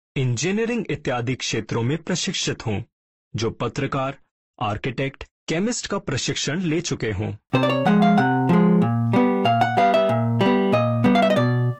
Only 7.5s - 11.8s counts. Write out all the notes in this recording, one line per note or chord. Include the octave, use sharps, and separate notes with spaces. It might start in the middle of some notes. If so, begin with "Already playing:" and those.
C3 C5
D5
C#5
F3 G#3 F#5
F5
C3 F#5
F3 G#3
A#2
G3 B3
A#2 F5
F#5
G3 B3 F5
E5
A#2
G3
B3
A#2 D#5
G3 B3
F5
E5
D#5
B2 D5